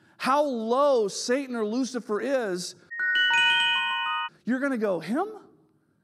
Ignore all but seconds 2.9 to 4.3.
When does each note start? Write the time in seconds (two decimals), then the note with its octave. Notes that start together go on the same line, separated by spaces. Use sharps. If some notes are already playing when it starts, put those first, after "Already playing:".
Already playing: A#6
2.99 F#6
3.15 F#6 F#7
3.30 A#5 D#7
3.38 F#7
3.45 A#5 G7
3.60 F#6 F#7
3.75 C6
3.91 C6
4.06 D#6